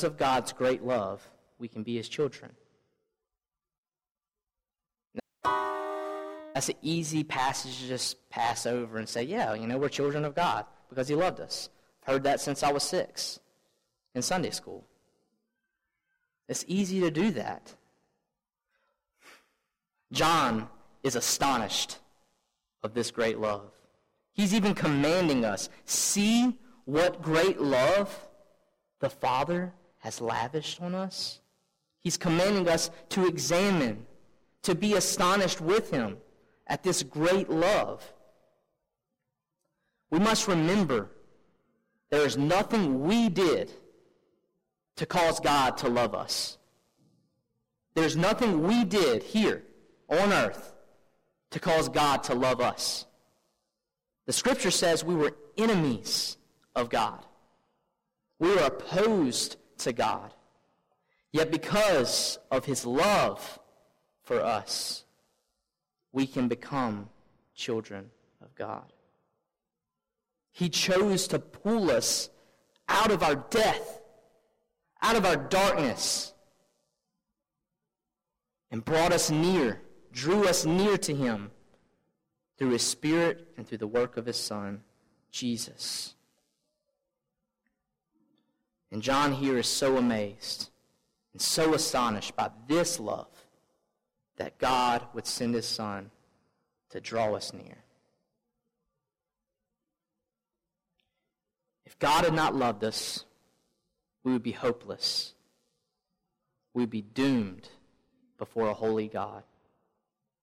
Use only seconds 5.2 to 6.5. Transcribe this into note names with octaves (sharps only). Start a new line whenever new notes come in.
D#4 F#4 G4 A5 B5 D#6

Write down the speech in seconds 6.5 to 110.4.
that's an easy passage to just pass over and say, yeah, you know, we're children of God because He loved us. I've heard that since I was six in Sunday school. It's easy to do that. John is astonished of this great love. He's even commanding us see what great love the Father has lavished on us. He's commanding us to examine, to be astonished with Him at this great love. We must remember there is nothing we did to cause God to love us. There's nothing we did here on earth to cause God to love us. The scripture says we were enemies of God. We were opposed to God. Yet because of his love for us, we can become children of God. He chose to pull us out of our death, out of our darkness, and brought us near, drew us near to Him through His Spirit and through the work of His Son, Jesus. And John here is so amazed and so astonished by this love that God would send his Son to draw us near. If God had not loved us, we would be hopeless. We would be doomed before a holy God.